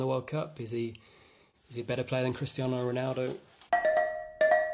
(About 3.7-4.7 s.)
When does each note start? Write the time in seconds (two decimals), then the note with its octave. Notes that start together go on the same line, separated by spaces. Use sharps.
3.73 F5
3.85 D#5
3.97 F5
4.41 D#5
4.51 F5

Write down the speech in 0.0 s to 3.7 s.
the World Cup? Is he is he a better player than Cristiano Ronaldo?